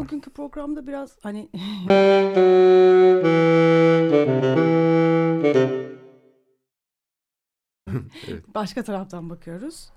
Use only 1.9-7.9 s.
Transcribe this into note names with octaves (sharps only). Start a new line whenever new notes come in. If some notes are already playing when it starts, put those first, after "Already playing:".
Already playing: G3
F#3
E3
D3
C3
C3
E3
D3
C3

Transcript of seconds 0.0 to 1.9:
bugünkü programda biraz hani